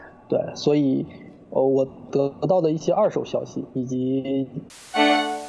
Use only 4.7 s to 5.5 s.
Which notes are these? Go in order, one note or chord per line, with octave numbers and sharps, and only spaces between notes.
A3 D4 A4 F#5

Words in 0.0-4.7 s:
对，所以，呃，我得到的一些二手消息，以及